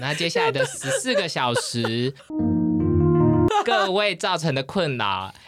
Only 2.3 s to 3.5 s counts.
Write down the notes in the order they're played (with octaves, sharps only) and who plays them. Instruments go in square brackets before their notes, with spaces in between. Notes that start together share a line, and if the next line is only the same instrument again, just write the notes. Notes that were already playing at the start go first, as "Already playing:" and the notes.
Already playing: [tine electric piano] D#4
G2 F3 A#3
F2 D#3 A#3 F4
F4
F4
A#2 A#3 D#4
F4